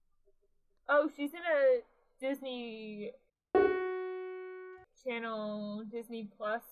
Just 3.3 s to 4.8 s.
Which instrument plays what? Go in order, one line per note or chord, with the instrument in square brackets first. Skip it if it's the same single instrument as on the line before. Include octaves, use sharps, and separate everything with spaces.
[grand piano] F#4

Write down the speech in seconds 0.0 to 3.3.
Oh, she's in a Disney